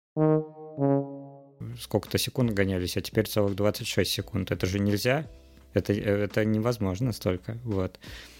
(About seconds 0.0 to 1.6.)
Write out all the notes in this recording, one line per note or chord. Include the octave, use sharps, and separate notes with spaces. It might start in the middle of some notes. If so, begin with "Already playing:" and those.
D#3
C#3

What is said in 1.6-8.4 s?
сколько-то секунд гонялись, а теперь целых 26 секунд. Это же нельзя, это, это невозможно столько, вот.